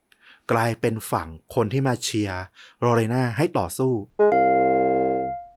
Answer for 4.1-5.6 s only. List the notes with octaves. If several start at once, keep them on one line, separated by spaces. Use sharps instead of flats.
G#3
C2 F5